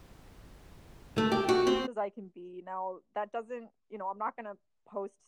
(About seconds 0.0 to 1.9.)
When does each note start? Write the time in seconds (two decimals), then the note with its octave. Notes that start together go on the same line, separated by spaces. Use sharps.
1.18 A3
1.32 G4
1.49 F#4
1.67 C4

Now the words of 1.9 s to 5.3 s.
as I can be. Now, that doesn't, you know, I'm not going to post